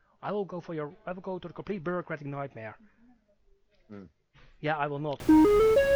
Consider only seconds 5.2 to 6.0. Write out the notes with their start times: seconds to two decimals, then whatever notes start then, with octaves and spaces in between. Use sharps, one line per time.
5.29 D#4
5.45 G#4
5.60 A4
5.76 C#5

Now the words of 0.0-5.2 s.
I will go for your. I will go to the complete bureaucratic nightmare. Yeah, I will not.